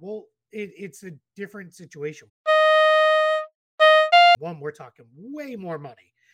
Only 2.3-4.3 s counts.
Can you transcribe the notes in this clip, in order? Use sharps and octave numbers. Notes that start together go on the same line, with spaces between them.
D#5
D#5
F5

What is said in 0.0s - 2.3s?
Well, it, it's a different situation.